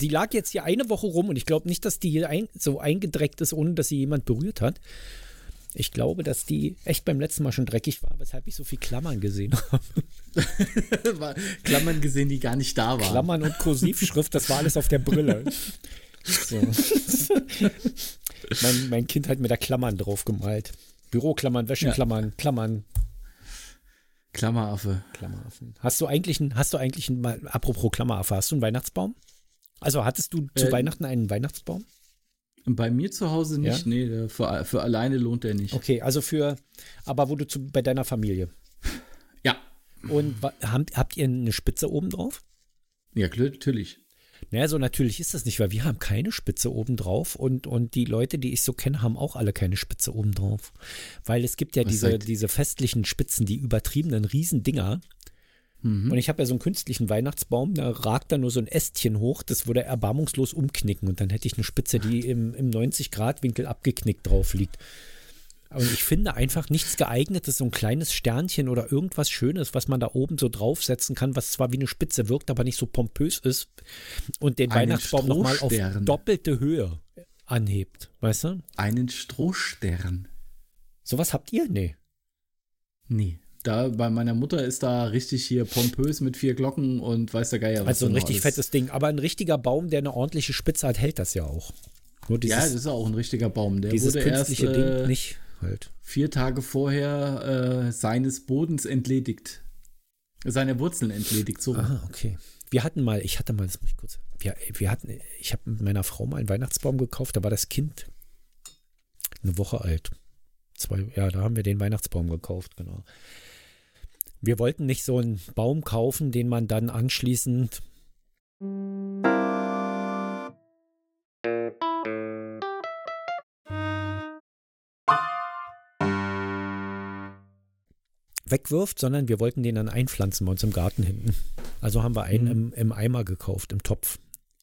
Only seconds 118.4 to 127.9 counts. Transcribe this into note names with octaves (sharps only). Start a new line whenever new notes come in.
G3
C4 D4 E4 F4 A#4 F5 D6
A#2
E4
A2
G4
E5
E5
F5
G2 D#4
F5 C6 D6 D#6 F#6 A6
G2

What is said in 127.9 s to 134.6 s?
wegwirft, sondern wir wollten den dann einpflanzen bei uns im Garten hinten. Also haben wir einen im, im Eimer gekauft, im Topf.